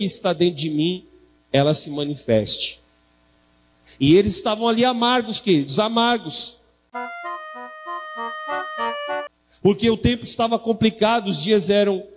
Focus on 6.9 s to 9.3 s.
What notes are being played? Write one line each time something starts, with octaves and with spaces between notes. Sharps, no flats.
B3 F5
F4 D#5
B3
F4
A#3
D4 F#4
A#3 D5
D4 F#4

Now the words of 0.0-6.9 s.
está dentro de mim, ela se manifeste. E eles estavam ali amargos, queridos, amargos.